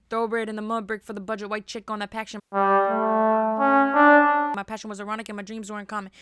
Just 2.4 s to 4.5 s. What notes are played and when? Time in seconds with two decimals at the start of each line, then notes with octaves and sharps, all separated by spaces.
2.54 G3
2.89 A3
3.59 C#4
3.95 D4